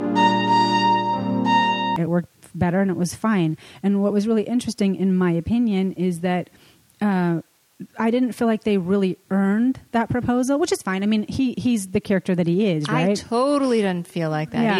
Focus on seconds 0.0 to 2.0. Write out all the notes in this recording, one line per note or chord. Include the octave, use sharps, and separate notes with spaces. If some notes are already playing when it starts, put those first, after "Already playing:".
Already playing: A#2 G3 D4 F4 G#4
A#5
A#5
A#2 G3 C4
A#5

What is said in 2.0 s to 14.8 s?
It worked better and it was fine. And what was really interesting in my opinion is that uh, I didn't feel like they really earned that proposal, which is fine. I mean, he he's the character that he is, right? I totally didn't feel like that Yeah.